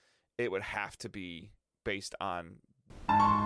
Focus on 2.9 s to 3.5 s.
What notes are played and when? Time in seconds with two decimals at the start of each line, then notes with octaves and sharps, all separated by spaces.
3.08 G#2 A5
3.20 C#6
3.24 C6